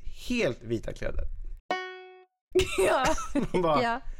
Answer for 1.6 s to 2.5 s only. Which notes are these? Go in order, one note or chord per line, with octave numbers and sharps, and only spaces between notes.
F#4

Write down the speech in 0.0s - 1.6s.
helt vita kläder.